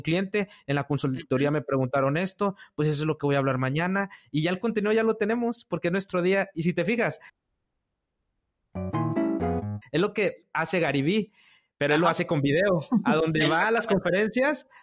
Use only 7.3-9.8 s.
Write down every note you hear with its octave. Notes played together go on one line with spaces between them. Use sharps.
F#2 D5
A#2 D#3 E4 G#5 C6
G3 A3 C#4 E4
F2 B3 G#4 F5
G#2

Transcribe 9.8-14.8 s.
es lo que hace Garibí pero él lo hace con video. A donde va a las conferencias,